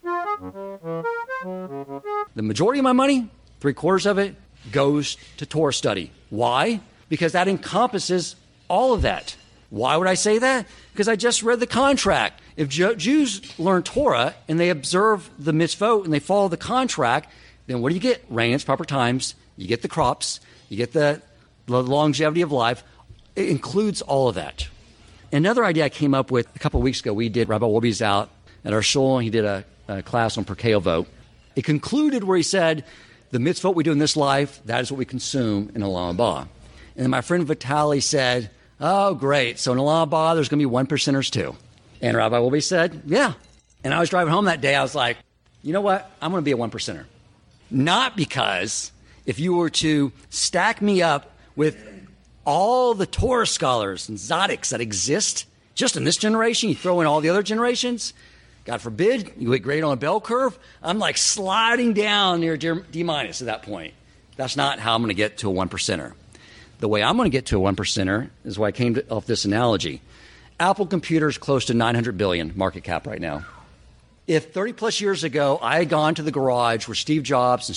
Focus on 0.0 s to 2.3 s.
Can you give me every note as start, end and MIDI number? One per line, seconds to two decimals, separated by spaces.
0.05 0.24 65
0.25 0.34 68
0.38 0.49 42
0.53 0.75 55
0.83 1.00 52
1.04 1.23 70
1.29 1.43 72
1.43 1.65 54
1.67 1.82 49
1.86 1.97 49
2.05 2.22 68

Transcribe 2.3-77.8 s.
The majority of my money, three quarters of it, goes to Torah study. Why? Because that encompasses all of that. Why would I say that? Because I just read the contract. If Jews learn Torah and they observe the mitzvot and they follow the contract, then what do you get? Rain its proper times. You get the crops. You get the, the longevity of life. It includes all of that. Another idea I came up with a couple weeks ago, we did, Rabbi Wolbe's out at our shul, and he did a, a class on Pirkei Avot. It concluded where he said, the mitzvot we do in this life, that is what we consume in Olam Haba. And then my friend Vitali said, oh, great. So in Olam Haba, there's going to be one percenters too. And Rabbi Wolbe said, yeah. And I was driving home that day. I was like, you know what? I'm going to be a one percenter. Not because if you were to stack me up with all the Torah scholars and tzaddiks that exist just in this generation, you throw in all the other generations, God forbid, you get grade on a bell curve, I'm like sliding down near D minus at that point. That's not how I'm going to get to a one percenter. The way I'm going to get to a one percenter is why I came to, off this analogy. Apple Computer's close to 900 billion market cap right now. If 30 plus years ago I had gone to the garage where Steve Jobs and